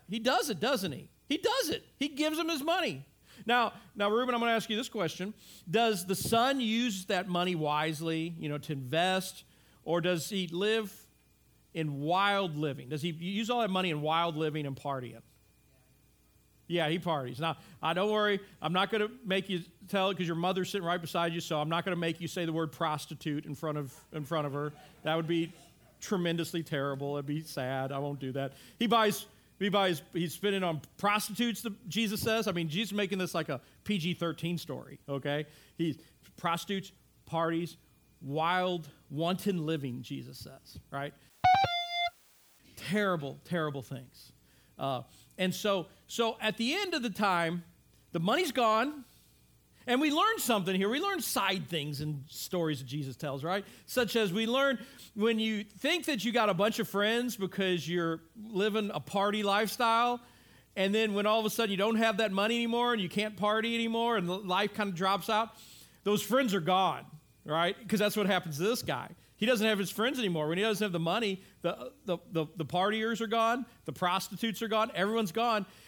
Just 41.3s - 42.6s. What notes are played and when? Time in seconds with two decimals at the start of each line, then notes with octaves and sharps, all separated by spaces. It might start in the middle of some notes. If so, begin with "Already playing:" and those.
41.45 F#5
41.55 G5
41.65 F5